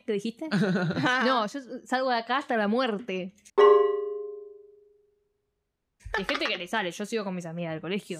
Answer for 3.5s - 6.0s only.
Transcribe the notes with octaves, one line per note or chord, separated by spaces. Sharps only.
G4 G#4 D5 F5 C6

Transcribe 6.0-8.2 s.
Y hay gente que le sale, yo sigo con mis amigas del colegio.